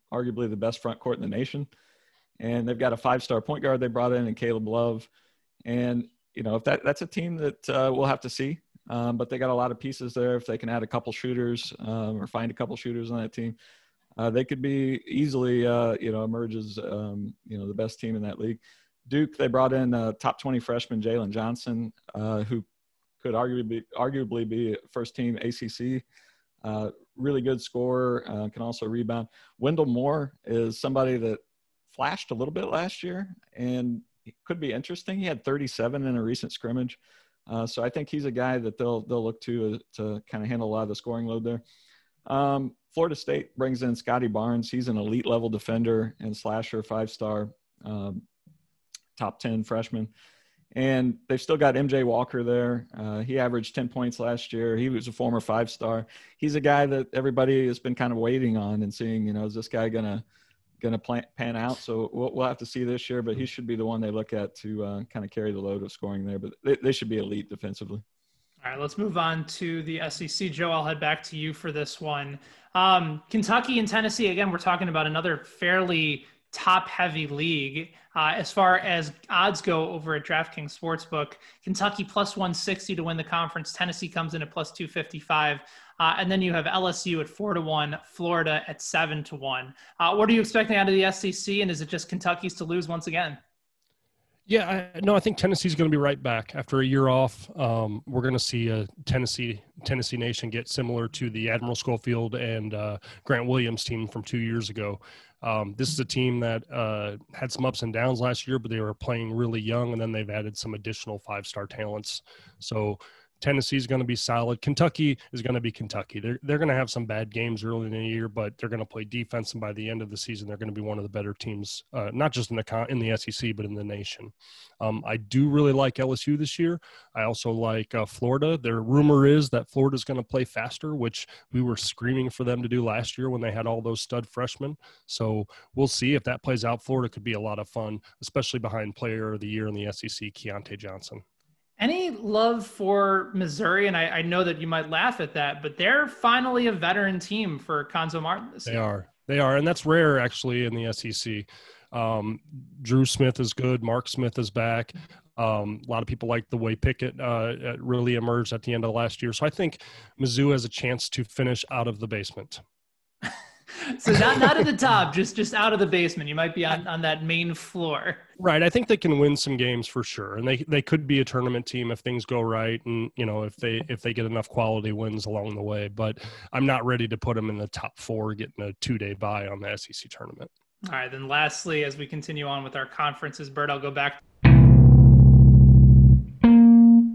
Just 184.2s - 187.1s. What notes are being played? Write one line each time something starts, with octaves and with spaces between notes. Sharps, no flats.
C2 A#2 E3
A#3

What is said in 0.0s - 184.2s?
arguably the best front court in the nation. And they've got a five star point guard they brought in, and Caleb Love. And you know, if that that's a team that uh, we'll have to see. Um, but they got a lot of pieces there. If they can add a couple shooters um, or find a couple shooters on that team, uh, they could be easily, uh, you know, emerge as um, you know the best team in that league. Duke, they brought in uh, top 20 freshman Jalen Johnson, uh, who could arguably be, arguably be first team ACC. Really good scorer, uh, can also rebound. Wendell Moore is somebody that flashed a little bit last year, and could be interesting. He had 37 in a recent scrimmage. Uh, so I think he's a guy that they'll they'll look to uh, to kind of handle a lot of the scoring load there. Um, Florida State brings in Scottie Barnes. He's an elite level defender and slasher, five star, um, top 10 freshman. And they've still got MJ Walker there. Uh, he averaged 10 points last year. He was a former five star. He's a guy that everybody has been kind of waiting on and seeing, you know, is this guy going to going to pan out. So we'll, we'll, have to see this year, but he should be the one they look at to uh, kind of carry the load of scoring there. But they, they, should be elite defensively. All right, let's move on to the SEC. Joe, I'll head back to you for this one. Um, Kentucky and Tennessee, again, we're talking about another fairly top heavy league. Uh, as far as odds go over at DraftKings Sportsbook, Kentucky plus 160 to win the conference. Tennessee comes in at plus 255. Uh, and then you have LSU at four to one, Florida at seven to one. Uh, what are you expecting out of the SEC? And is it just Kentucky's to lose once again? Yeah, I, no, I think Tennessee's going to be right back after a year off. Um, we're going to see a Tennessee Tennessee Nation get similar to the Admiral Schofield and uh, Grant Williams team from two years ago. Um, this is a team that uh, had some ups and downs last year, but they were playing really young, and then they've added some additional five star talents. So Tennessee is going to be solid. Kentucky is going to be Kentucky. They're, they're going to have some bad games early in the year, but they're going to play defense, and by the end of the season, they're going to be one of the better teams, uh, not just in the in the SEC, but in the nation. Um, I do really like LSU this year. I also like uh, Florida. Their rumor is that Florida is going to play faster, which we were screaming for them to do last year when they had all those stud freshmen. So we'll see if that plays out. Florida could be a lot of fun, especially behind Player of the Year in the SEC, Keyontae Johnson. Any love for Missouri? And I, I, know that you might laugh at that, but they're finally a veteran team for Cuonzo Martin this they year. They are. They are. And that's rare, actually, in the SEC. Um, Dru Smith is good. Mark Smith is back. Um, a lot of people like the way Pickett uh, really emerged at the end of last year. So I think Mizzou has a chance to finish out of the basement. So not not at the top, just just out of the basement. You might be on, on that main floor. Right. I think they can win some games for sure. And they they could be a tournament team if things go right and you know if they if they get enough quality wins along the way. But I'm not ready to put them in the top four getting a two day buy on the SEC tournament. All right, then lastly, as we continue on with our conferences, Bert, I'll go back